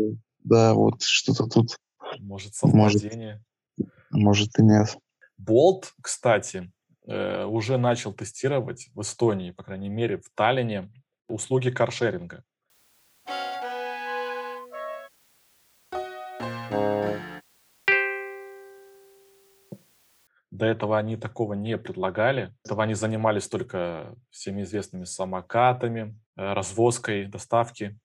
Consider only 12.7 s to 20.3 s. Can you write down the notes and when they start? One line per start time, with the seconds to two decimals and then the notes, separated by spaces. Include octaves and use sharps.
13.27 B2 C4 C#4 F5 F#5
13.61 B3 B4 G#5
14.06 C6
14.72 C#5 D#5 E5
15.92 F#4 D#5
16.40 A#2 C5
16.71 C#2 G#2
17.02 D2 F3
17.88 G4 C5